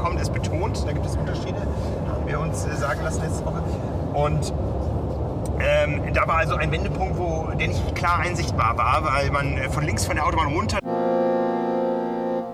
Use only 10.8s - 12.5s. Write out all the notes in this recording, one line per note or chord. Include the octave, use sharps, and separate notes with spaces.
B2 F3 A#3 C4